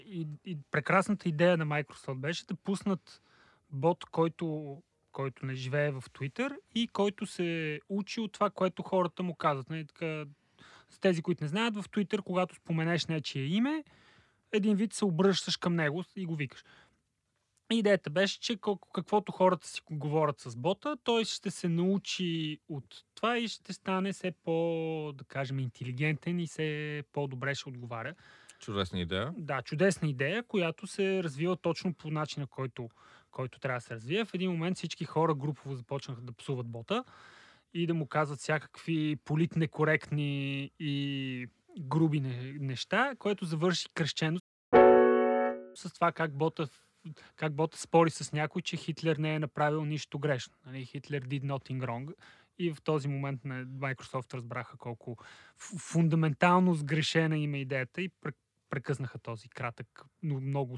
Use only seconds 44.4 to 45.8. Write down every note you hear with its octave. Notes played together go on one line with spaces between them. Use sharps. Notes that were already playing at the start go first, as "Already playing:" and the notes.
B3 F#4 A4 C#5